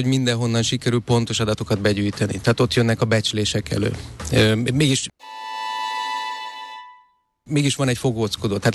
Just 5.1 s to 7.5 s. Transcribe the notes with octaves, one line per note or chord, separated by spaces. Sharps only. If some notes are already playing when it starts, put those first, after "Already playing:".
A5 B5